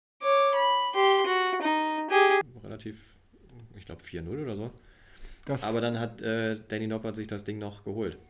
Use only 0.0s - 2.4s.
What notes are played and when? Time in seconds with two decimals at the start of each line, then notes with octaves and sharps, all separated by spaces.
0.23 C#5 D6
0.55 B5
0.95 G4 C6
1.26 F#4
1.62 D#4
2.10 G4 G#4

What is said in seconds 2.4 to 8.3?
relativ, ich glaube 4-0 oder so. Das Aber dann hat äh, Danny Noppert sich das Ding noch geholt.